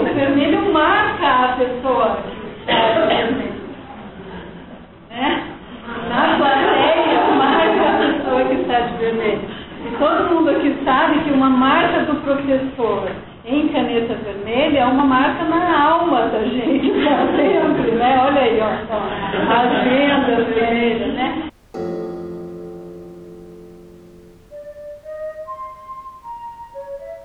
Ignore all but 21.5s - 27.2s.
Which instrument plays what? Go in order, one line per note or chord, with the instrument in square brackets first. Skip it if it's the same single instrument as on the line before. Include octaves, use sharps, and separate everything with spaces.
[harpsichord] A1 F2 A2
[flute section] D5
D#5
C6
A#5
C#5
E5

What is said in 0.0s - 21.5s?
O vermelho marca a pessoa. Né? na plateia marca a pessoa que está de vermelho. E todo mundo aqui sabe que uma marca do professor em caneta vermelha é uma marca na alma da gente para sempre, né? Olha aí, ó, ó agenda vermelha, né?